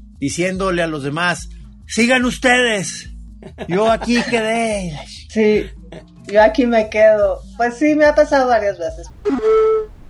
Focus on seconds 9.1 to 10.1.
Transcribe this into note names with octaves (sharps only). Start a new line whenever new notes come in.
G#4
C#4
B3
A4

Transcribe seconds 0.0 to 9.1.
diciéndole a los demás, sigan ustedes yo aquí quedé. Sí, yo aquí me quedo. Pues sí, me ha pasado varias veces.